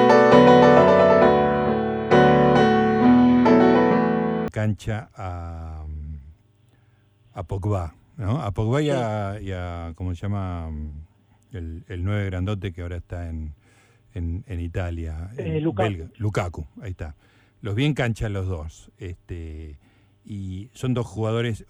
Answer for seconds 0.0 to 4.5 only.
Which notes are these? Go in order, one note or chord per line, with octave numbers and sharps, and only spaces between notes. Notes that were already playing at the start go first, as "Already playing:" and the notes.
Already playing: B2 A3 F#4 B4
A4 D5
E2 D3 F#3 B3 F#4 B4
F#4 B4
A4 D5
F#2 F#3 B3 B4 E5
A4 D5
B4 E5
A4 D5
D2 D3 A3 F#4 B4
A2 A3
D2 D3 F#3 B3 F#4 B4
A2 A3 F#4
E2 B2 B3
E2 B2 F#3 A3 E4 A4
F#4
F#4 B4
E2 E3 A3